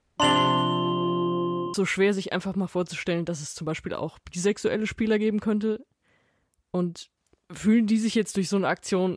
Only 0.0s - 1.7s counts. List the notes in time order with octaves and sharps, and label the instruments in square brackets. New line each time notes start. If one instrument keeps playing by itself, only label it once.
[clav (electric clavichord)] C3 D4 [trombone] F3 [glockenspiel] C6 F7 G7